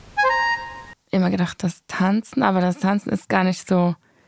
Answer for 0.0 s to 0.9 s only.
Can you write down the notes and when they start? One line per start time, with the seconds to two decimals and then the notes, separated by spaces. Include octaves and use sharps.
0.18 G#5
0.24 C5
0.29 A#5